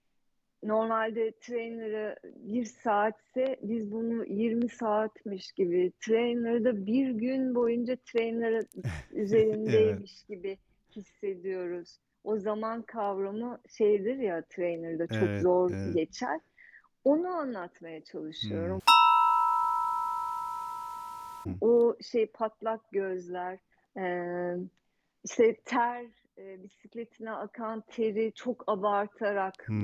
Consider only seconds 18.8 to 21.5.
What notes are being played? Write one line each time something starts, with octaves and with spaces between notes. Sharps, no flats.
A#5 B5 E6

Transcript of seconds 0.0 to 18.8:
normalde trainer'ı bir saatse biz bunu 20 saatmiş gibi trainer'da bir gün boyunca trainer üzerindeymiş evet. gibi hissediyoruz. O zaman kavramı şeydir ya trainer'da çok evet, zor evet. geçer. Onu anlatmaya çalışıyorum.